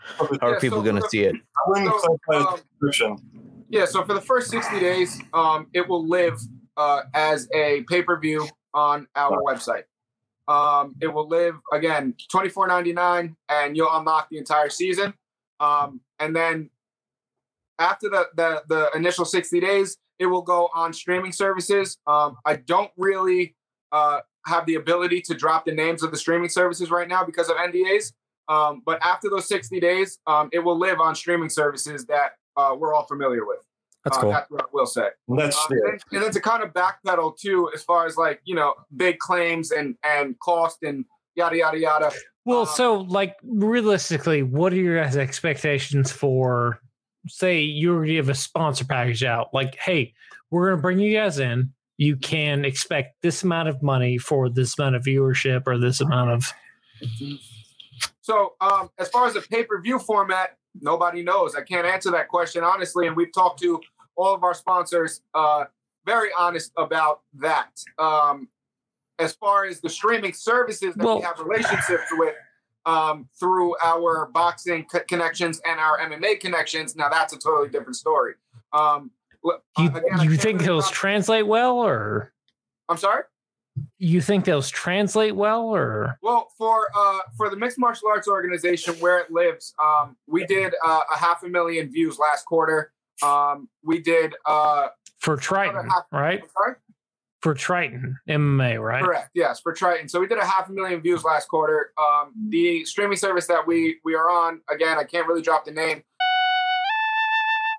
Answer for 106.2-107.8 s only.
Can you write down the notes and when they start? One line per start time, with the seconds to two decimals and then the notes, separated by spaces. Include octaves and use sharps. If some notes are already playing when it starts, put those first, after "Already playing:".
Already playing: F#5
106.84 G5
106.89 A5